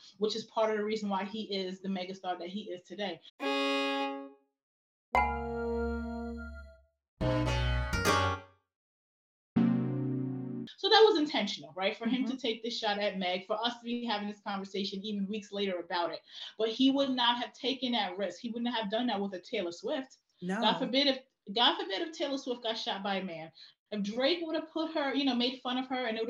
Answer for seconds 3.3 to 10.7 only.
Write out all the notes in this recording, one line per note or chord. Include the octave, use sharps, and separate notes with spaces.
C#4 G#4
C#2 A#3 E5 F#5 G#5 B5 F6
B1 G2
B2 C#4
F#2 A#4
B2 F#3 C#4 D4 G4 G#4
C3 F#3 A#3 C4 D4 F#4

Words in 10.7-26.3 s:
So that was intentional, right? For mm-hmm. him to take this shot at Meg, for us to be having this conversation even weeks later about it. But he would not have taken that risk. He wouldn't have done that with a Taylor Swift. No. God forbid if God forbid if Taylor Swift got shot by a man. If Drake would have put her, you know, made fun of her and it would